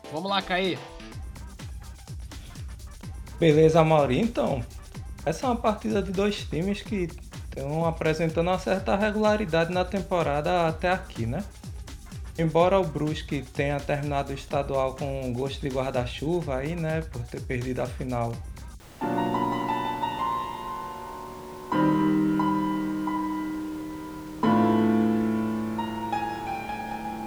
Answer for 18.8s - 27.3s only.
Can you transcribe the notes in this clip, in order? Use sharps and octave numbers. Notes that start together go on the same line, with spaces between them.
B2 F#3 A#3 D4 F4 A5
A#5
B5
B5
A5
A5
A#5
C6
D#3 G3 C4 D#4 B5
B5
B5
A2 E3 A3 D4 F4 B5
A#5
G#5
G5
G#5
G#5